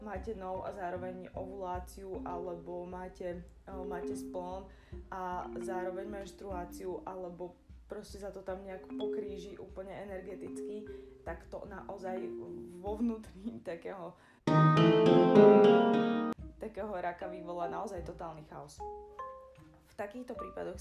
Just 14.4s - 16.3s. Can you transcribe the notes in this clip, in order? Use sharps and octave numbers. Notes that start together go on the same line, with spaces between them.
D#3 D#4
E3 A3
F3 C4
G3 G#3
A#3
D#4